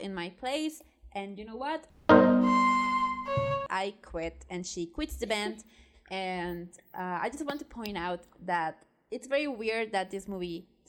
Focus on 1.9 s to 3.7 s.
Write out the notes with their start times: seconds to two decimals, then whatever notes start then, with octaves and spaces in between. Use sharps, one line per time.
2.09 G3 B3 D#4 A#4 C5 D5
2.45 C6
3.26 C#5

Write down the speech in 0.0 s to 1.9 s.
in my place?" And you know what?